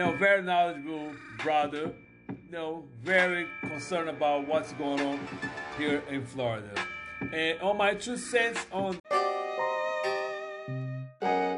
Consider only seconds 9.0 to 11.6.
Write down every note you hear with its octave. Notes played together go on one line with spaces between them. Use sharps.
C4 F#4 G4 D5 D#5
C5 A#5 C6
G4 A5 C#6
C3
B1 F#2 G#4 A#4 D#5 F#5 G#5